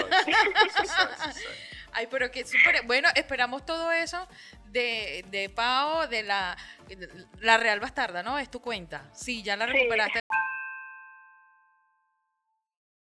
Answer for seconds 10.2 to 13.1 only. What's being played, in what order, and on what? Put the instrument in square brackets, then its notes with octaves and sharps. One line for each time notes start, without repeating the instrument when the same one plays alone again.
[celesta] A5 C6 G6 D#7 E7